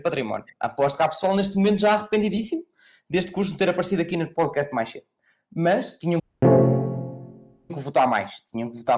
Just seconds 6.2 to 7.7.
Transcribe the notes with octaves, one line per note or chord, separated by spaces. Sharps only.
C3 F3 A3 C#4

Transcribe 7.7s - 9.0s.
que votar mais, tinham que votar